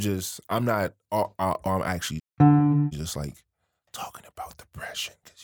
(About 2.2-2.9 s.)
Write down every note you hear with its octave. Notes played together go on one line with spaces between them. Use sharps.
D3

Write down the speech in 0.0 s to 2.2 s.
just. I'm not. Uh, uh, I'm actually